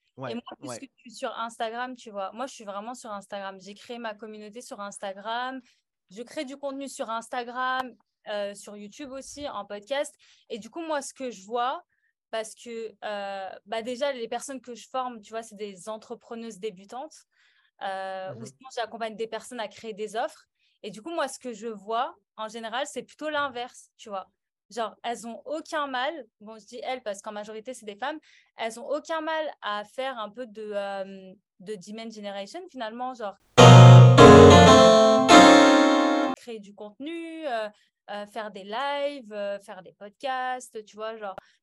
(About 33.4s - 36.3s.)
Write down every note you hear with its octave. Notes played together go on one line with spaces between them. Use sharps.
B2 F3 F#3 A#4 D#5
F#2 A#2 D3 G#3 C#4
F3 D4
A3 C4
C4 C#4 D#4 F4 A4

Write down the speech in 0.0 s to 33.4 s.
Et moi, puisque je suis sur Instagram, tu vois, moi, je suis vraiment sur Instagram. J'ai créé ma communauté sur Instagram. Je crée du contenu sur Instagram, euh, sur YouTube aussi, en podcast. Et du coup, moi, ce que je vois, parce que euh, bah déjà, les personnes que je forme, tu vois, c'est des entrepreneuses débutantes. Euh, Ou mhm. sinon, j'accompagne des personnes à créer des offres. Et du coup, moi, ce que je vois, en général, c'est plutôt l'inverse, tu vois. genre, elles ont aucun mal, bon, je dis elles parce qu'en majorité, c'est des femmes, elles ont aucun mal à faire un peu de, euh, de demand generation, finalement, genre